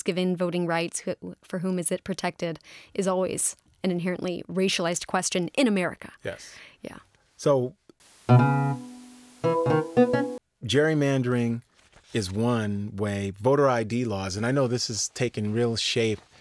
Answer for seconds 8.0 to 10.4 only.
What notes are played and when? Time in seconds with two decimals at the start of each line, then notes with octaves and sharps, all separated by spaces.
8.29 B2
8.39 C#3
9.44 E3
9.66 C#3
9.70 D#3
9.97 B3
10.13 C#4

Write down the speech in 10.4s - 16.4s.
gerrymandering is one way. Voter ID laws, and I know this has taken real shape